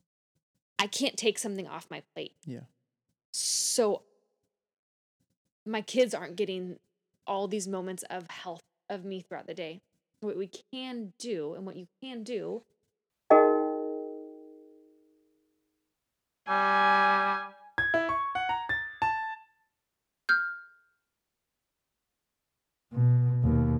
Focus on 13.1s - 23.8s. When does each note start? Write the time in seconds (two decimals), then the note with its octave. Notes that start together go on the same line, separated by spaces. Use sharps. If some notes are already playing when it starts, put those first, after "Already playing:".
13.30 D#4 F#4 G#4 A#4 D#5 G5
16.49 G3 G#5
17.78 G#6
17.94 E4
18.09 C#6
18.35 F#5
18.49 A#5
18.69 A6
19.02 A5
20.29 F6 G6
22.93 B2
23.44 D#2 B2